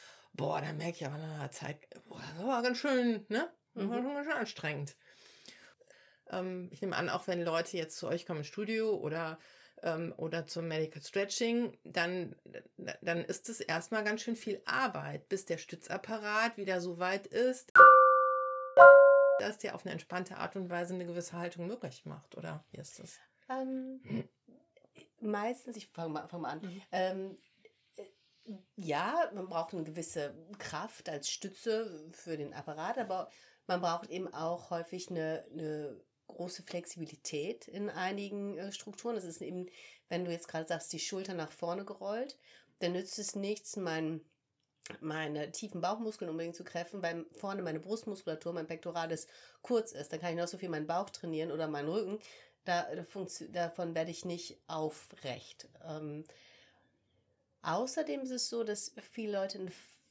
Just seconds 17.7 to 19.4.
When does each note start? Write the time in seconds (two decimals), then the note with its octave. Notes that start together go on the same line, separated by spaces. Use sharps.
17.75 C5 D6 F6 F#6
18.77 C#5 F5 C6 F6